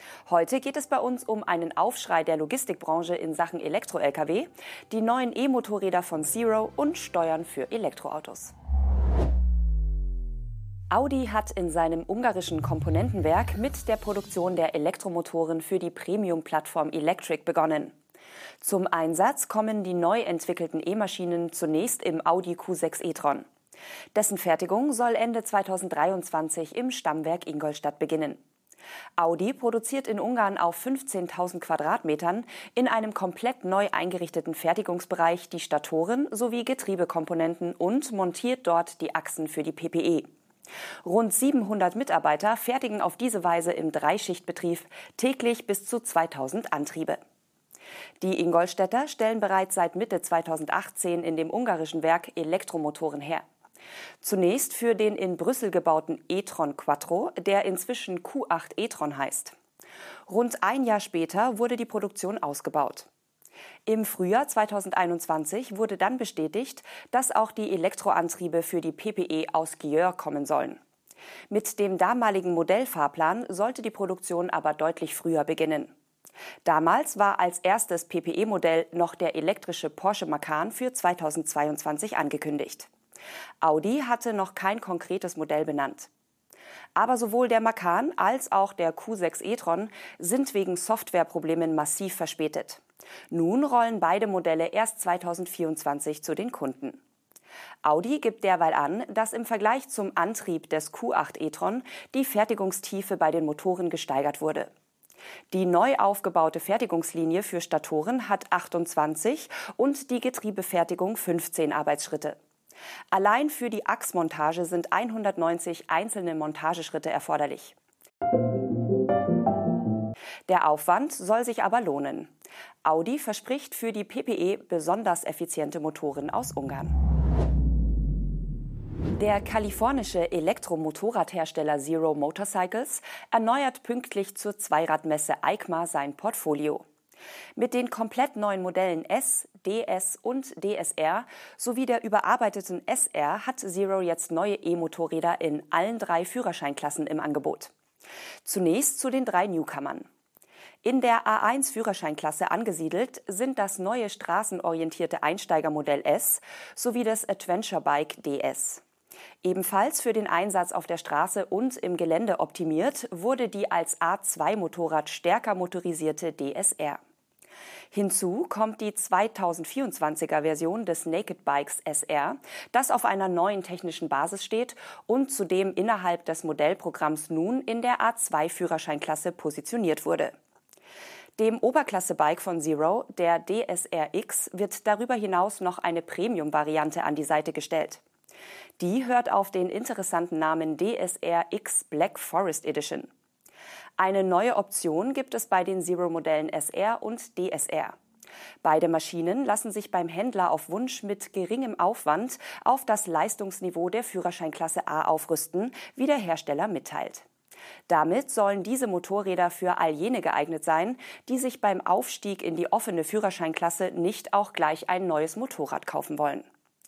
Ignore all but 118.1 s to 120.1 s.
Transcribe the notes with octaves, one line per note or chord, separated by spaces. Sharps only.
F5
A#2 C5 E5
G3 C4
A#2
G3 C4
G2 D5 F5
F3 A#3
G2 E5 G5
F3 A#3
A2